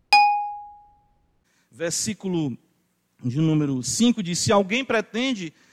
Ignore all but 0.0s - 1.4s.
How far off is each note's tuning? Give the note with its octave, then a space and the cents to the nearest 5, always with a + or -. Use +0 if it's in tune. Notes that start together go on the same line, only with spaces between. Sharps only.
G#5 -10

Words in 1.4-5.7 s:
versículo de número 5 diz: Se alguém pretende